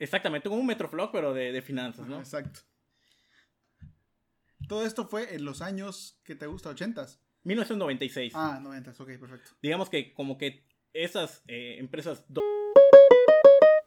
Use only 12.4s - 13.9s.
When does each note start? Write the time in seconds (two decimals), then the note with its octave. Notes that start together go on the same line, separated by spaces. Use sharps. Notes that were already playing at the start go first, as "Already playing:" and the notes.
Already playing: G#4
12.76 C#5
12.93 C#5
13.11 B4
13.28 D#5
13.44 C#5
13.62 D#5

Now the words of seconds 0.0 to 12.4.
Exactamente, como un Metroflog, pero de, finanzas, ¿no? exacto. Todo esto fue en los años que te gusta, 80s. 1996. Ah, 90, ok, perfecto. Digamos que como que esas eh, empresas